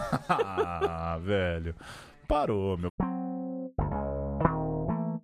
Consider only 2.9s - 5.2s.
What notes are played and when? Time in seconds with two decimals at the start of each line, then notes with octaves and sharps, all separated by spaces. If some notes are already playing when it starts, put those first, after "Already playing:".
3.00 F#3 C4
3.78 G1 D2
3.91 C#2 G#3
4.44 D#1 D#3 C4
4.88 E3 A3 A#3